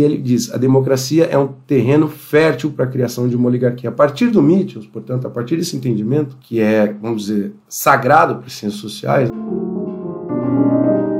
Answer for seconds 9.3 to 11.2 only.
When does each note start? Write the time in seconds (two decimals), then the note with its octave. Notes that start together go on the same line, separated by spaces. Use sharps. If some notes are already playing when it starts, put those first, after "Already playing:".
Already playing: A3 F4
9.48 F#3
9.75 G#3
10.03 F3
10.29 B2 D4
10.43 C#4
10.56 G#3 D4
10.70 D#4
10.84 G3 D#4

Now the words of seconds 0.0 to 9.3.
ele diz: a democracia é um terreno fértil para a criação de uma oligarquia. A partir do Mitchell, portanto, a partir desse entendimento, que é, vamos dizer, sagrado para as ciências sociais,